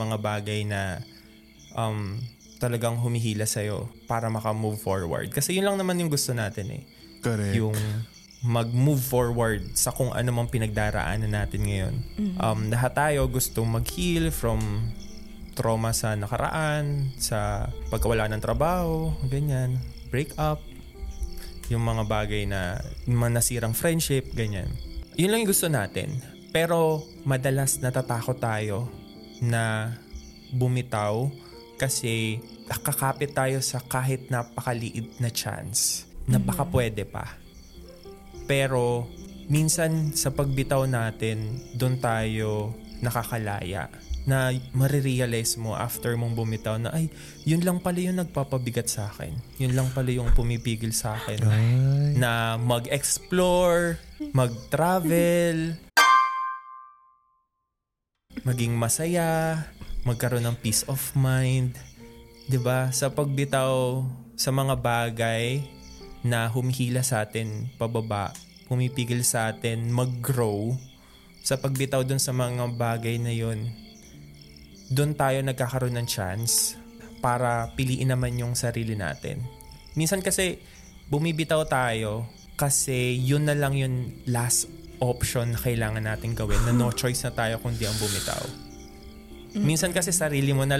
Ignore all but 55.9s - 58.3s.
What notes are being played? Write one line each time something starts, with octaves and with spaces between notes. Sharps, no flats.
C6 D6 G6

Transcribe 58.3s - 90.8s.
maging masaya, magkaroon ng peace of mind. 'Di ba? Sa pagbitaw sa mga bagay na humihila sa atin pababa, pumipigil sa atin mag-grow, sa pagbitaw dun sa mga bagay na yun, doon tayo nagkakaroon ng chance para piliin naman yung sarili natin. Minsan kasi bumibitaw tayo kasi yun na lang yung last option na kailangan natin gawin na no choice na tayo kundi ang bumitaw. Minsan kasi sarili mo na